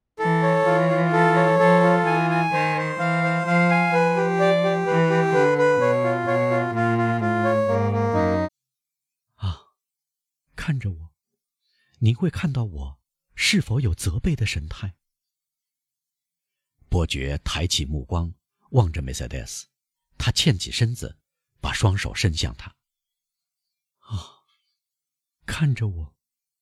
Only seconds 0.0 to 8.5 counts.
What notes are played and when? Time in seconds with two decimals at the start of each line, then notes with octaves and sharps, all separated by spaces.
0.19 E3 A4
0.43 C#5
0.66 E3 F4
0.89 F4
1.13 A4
1.36 C#5
1.59 F3 A4
1.84 F4
2.06 E3 G#5
2.30 G#5
2.53 D#3 C5
2.77 C5
2.99 E3 F5
3.24 C5
3.47 F3 F5
3.71 G#5
3.93 F3 B4
4.17 G4
4.40 D5
4.64 G4
4.87 E3 B4
5.10 G4
5.34 D3 B4
5.58 B4
5.81 B2 C#5
6.04 F4
6.27 B2 C#5
6.51 F4
6.75 A#2 F4
6.98 F4
7.20 A2 F4
7.44 C#5
7.68 G#2 A#3
7.92 A#3
8.14 F#2 D#4